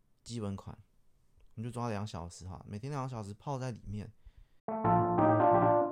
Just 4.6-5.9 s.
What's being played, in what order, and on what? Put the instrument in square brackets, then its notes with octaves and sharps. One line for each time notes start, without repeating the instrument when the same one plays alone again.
[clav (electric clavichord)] A3
A#1 F4 A4
A#1
A2 D#4 G4
G4
A3
D4 F4
A#1 G4
D4 F4